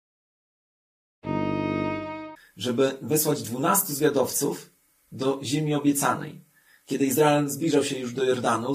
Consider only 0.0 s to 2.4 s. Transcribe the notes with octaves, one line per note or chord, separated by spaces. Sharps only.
G1 D#4